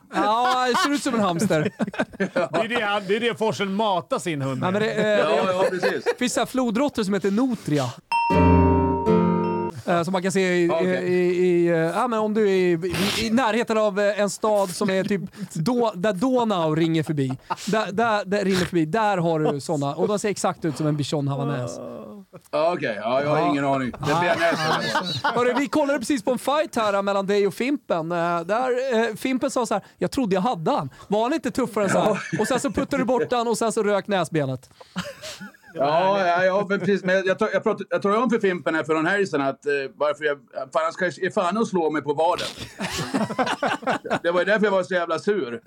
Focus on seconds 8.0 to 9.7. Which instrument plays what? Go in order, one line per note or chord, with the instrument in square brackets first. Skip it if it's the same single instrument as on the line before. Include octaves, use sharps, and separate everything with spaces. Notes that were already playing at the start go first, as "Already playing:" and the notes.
[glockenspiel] A#5
[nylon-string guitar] F2 D3 G3 C#4 G4
G2 F3 A3
[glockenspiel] A#5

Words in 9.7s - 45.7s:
eh, som man kan se i, Okej. i, i, eh, ja, men om du är i, i, i närheten av eh, en stad som är typ då, där Donau ringer förbi. Där, där, där rinner förbi. Där har du såna och de ser exakt ut som en bichon havanäs. Ja, Okej, ja, jag har ingen aning. Det blir nästa. Hörru, vi kollade precis på en fight här mellan dig och Fimpen. Eh, Där, eh, Fimpen sa så här: jag trodde jag hade han. Var han inte tuffare än så här? Och sen så puttade du bort han och sen så rök näsbenet. Ja, ja, ja men precis. Men jag, tror- jag, pratar, jag tror om för Fimpen här för någon helg sedan att eh, varför jag... Fan, han ska ge fan att slå mig på vaden. det var ju därför jag var så jävla sur.